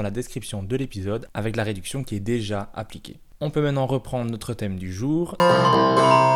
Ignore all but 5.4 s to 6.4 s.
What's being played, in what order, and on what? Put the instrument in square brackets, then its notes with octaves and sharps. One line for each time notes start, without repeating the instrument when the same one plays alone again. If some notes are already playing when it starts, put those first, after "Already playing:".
Already playing: [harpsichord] F3 [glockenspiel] B5
[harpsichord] C2
[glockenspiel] C6
[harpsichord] C2
[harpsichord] C3 [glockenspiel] C6
[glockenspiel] B5
A#5
B5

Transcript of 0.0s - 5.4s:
la description de l'épisode avec la réduction qui est déjà appliquée. On peut maintenant reprendre notre thème du jour,